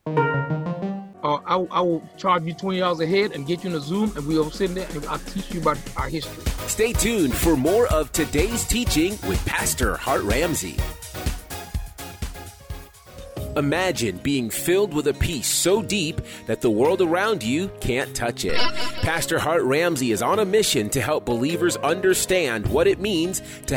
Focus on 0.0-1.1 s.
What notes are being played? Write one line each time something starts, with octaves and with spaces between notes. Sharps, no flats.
D#3
C#3 A#4
C#3
D#3
F3
G3